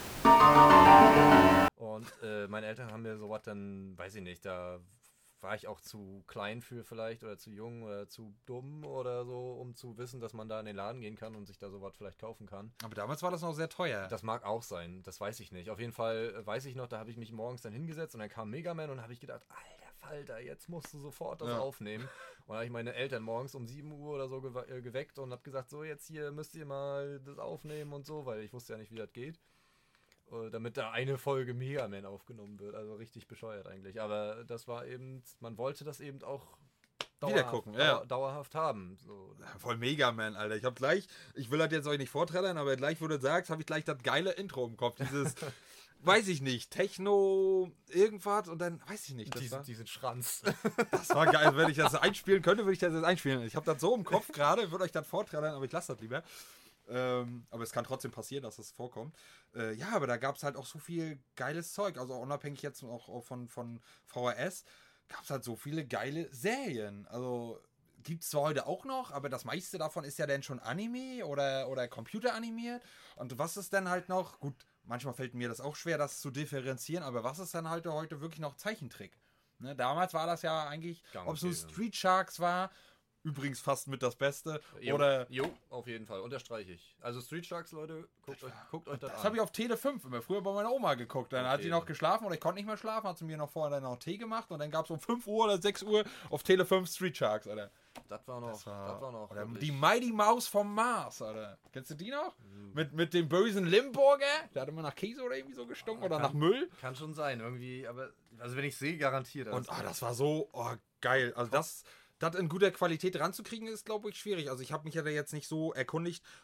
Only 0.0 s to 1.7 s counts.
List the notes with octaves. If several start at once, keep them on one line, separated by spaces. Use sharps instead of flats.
A3 A#5 D6
D3 C6 D#6
D3 A#5 D6
F#2 A5 C6
D3 G5 A#5
A3
D3
F#2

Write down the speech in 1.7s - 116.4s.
Und äh, meine Eltern haben mir sowas dann, weiß ich nicht, da war ich auch zu klein für vielleicht oder zu jung oder zu dumm oder so, um zu wissen, dass man da in den Laden gehen kann und sich da sowas vielleicht kaufen kann. Aber damals war das noch sehr teuer. Das mag auch sein, das weiß ich nicht. Auf jeden Fall äh, weiß ich noch, da habe ich mich morgens dann hingesetzt und dann kam Mega Man und habe ich gedacht, alter Falter, jetzt musst du sofort das Ja. aufnehmen. Und dann habe ich meine Eltern morgens um 7 Uhr oder so gewe äh, geweckt und habe gesagt, so jetzt hier müsst ihr mal das aufnehmen und so, weil ich wusste ja nicht, wie das geht. Äh, Damit da eine Folge Mega Man aufgenommen wird. Also richtig bescheuert eigentlich. Aber das war eben, man wollte das eben auch Wieder dauerhaft, gucken, ja. dauer, dauerhaft haben. So. Voll Mega Man, Alter. Ich hab gleich, ich will das jetzt euch nicht vorträllern, aber gleich, wo du sagst, habe ich gleich das geile Intro im Kopf. Dieses, weiß ich nicht, Techno, irgendwas und dann, weiß ich nicht. Das, war, diesen Schranz. das war geil. Wenn ich das einspielen könnte, würde ich das jetzt einspielen. Ich habe das so im Kopf gerade, würde euch das vorträllern, aber ich lasse das lieber. Ähm, aber es kann trotzdem passieren, dass das vorkommt. Äh, ja, aber da gab es halt auch so viel geiles Zeug. Also unabhängig jetzt auch von, von VHS, gab es halt so viele geile Serien. Also gibt es zwar heute auch noch, aber das meiste davon ist ja dann schon Anime oder, oder computeranimiert. Und was ist dann halt noch, gut, manchmal fällt mir das auch schwer, das zu differenzieren, aber was ist dann halt heute wirklich noch Zeichentrick? Ne, damals war das ja eigentlich, ob es gäbe. Street Sharks war, übrigens fast mit das Beste, Jo, oder jo, auf jeden Fall. Unterstreiche ich. Also Street Sharks, Leute, guckt euch, guckt euch das, Das an. habe ich auf Tele 5 immer früher bei meiner Oma geguckt. Dann hat Okay. sie noch geschlafen oder ich konnte nicht mehr schlafen, hat sie mir noch vorher dann noch Tee gemacht und dann gab es um 5 Uhr oder 6 Uhr auf Tele 5 Street Sharks, Alter. das war noch, das war, noch. oder wirklich- die Mighty Maus vom Mars, Alter. Kennst du die noch? Mhm. Mit, mit dem bösen Limburger? Der hat immer nach Käse oder irgendwie so gestunken oder nach Müll. Kann schon sein, irgendwie, aber also wenn ich sehe, garantiert. Und ah, das war so oh, geil. Also das, das in guter Qualität ranzukriegen, ist, glaube ich, schwierig. Also ich habe mich ja da jetzt nicht so erkundigt,